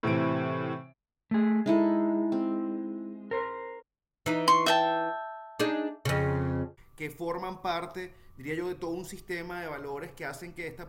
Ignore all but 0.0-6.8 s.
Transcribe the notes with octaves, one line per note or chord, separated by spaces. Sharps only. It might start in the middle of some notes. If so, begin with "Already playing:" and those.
A2 C3 E3 D7
A3 G#4
G#3 D#4 E4 A4
C4
A#4 C5
E3 D#4
C6 C#6
E5 G5 A5
D4 D#4 G#4
F2 C#3